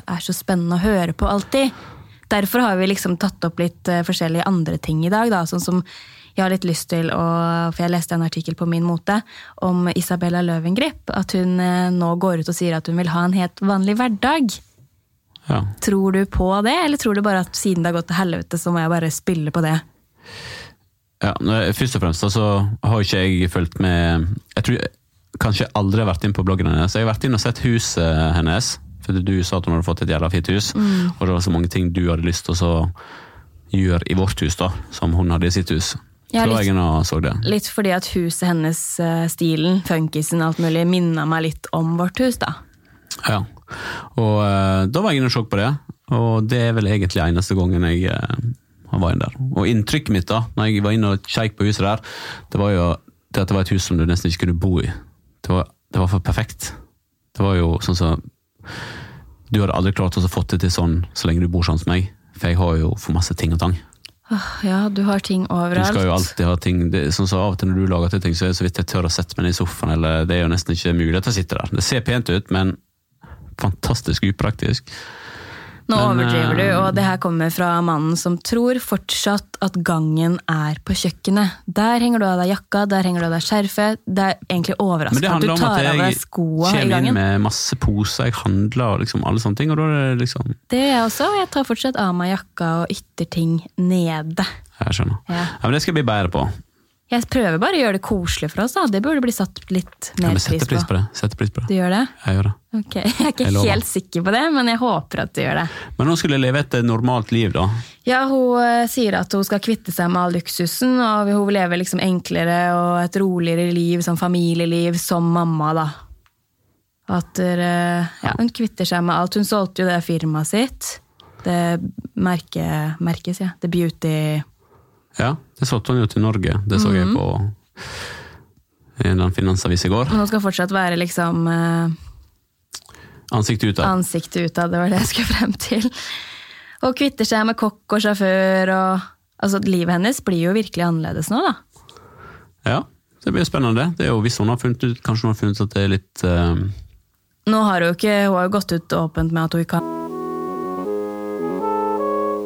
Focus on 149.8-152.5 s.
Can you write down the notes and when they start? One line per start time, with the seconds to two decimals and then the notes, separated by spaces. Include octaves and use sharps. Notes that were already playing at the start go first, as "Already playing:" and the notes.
Already playing: E2 E4
150.09 F#4
150.47 F#2
150.55 E2
150.64 F#2
150.77 F#2
150.84 G#2 G#4
151.39 E2
151.50 F#2
151.60 G#2 A4
151.98 C#5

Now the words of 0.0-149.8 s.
er så spennende å høre på alltid. Derfor har vi liksom tatt opp litt uh, forskjellige andre ting i dag. Da, sånn som jeg har litt lyst til å For jeg leste en artikkel på Min Mote om Isabella Løvengrip. At hun uh, nå går ut og sier at hun vil ha en helt vanlig hverdag. Ja. Tror du på det, eller tror du bare at siden det har gått til helvete, så må jeg bare spille på det? Ja, Først og fremst så har ikke jeg fulgt med Jeg tror kanskje aldri har vært inn på bloggen hennes. Jeg har vært inn og sett huset hennes. For du sa at hun hadde fått et jævla fint hus, Mm. og det var så mange ting du hadde lyst til å gjøre i vårt hus, da, som hun hadde i sitt hus. Ja, litt-. Litt fordi at huset hennes, eh, stilen, funkisen, alt mulig, minna meg litt om vårt hus, da. Ja. Og eh, da var jeg inne og så på det, og det er vel egentlig eneste gangen jeg var inne der. Og inntrykket mitt da, når jeg var inne og kjekk på huset der, det var jo det at det var et hus som du nesten ikke kunne bo i. Det var, det var for perfekt. Det var jo sånn som Du hadde aldri klart å få det til sånn så lenge du bor sånn som meg, for jeg har jo for masse ting og tang. Ja, du har ting overalt. Du skal jo alltid ha ting, det, sånn så Av og til når du lager til ting, så er det så vidt jeg tør å sette meg ned i sofaen. eller Det er jo nesten ikke mulighet til å sitte der. Det ser pent ut, men fantastisk upraktisk. Nå Men, overdriver du, eh, og det her kommer fra mannen som tror fortsatt at gangen er på kjøkkenet. Der henger du av deg jakka, der henger du av deg skjerfet. Det er egentlig Men det overraskende at handler du om at av deg jeg skoa i kommer inn gangen. med masse poser, jeg handler og liksom alle sånne ting, og da er det liksom Det gjør jeg også, og jeg tar fortsatt av meg jakka og ytterting nede. Jeg skjønner. Ja. Ja, men det skal jeg bli bedre på. Jeg prøver bare å gjøre det koselig for oss, da. Det burde bli satt litt Ja, mer men pris, pris på. det. Sette pris på det. Du gjør det? Jeg gjør det. Ok, Jeg er ikke Jeg helt sikker på det, men jeg håper at du gjør det. Men hun skulle leve et normalt liv, da. Ja, Hun eh, sier at hun skal kvitte seg med all luksusen, og hun vil leve liksom enklere og et roligere liv, som familieliv, som mamma. da. At eh, ja, Hun kvitter seg med alt. Hun solgte jo det firmaet sitt. Det merke, merkes, ja. The Beauty Ja, det solgte han jo til Norge. Det så Mhm. jeg på i en finansavis i går. Men han skal fortsatt være liksom uh, Ansiktet utad. ansiktet utad, det var det jeg skulle frem til. Og kvitter seg med kokk og sjåfør og Altså, livet hennes blir jo virkelig annerledes nå, da. Ja, det blir spennende. Det er jo hvis hun har funnet ut, Kanskje hun har funnet ut at det er litt uh, Nå har hun jo ikke, hun har jo gått ut åpent med at hun ikke